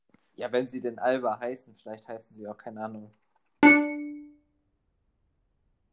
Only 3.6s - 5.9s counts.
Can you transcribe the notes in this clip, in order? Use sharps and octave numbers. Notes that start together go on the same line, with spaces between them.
D4 C#7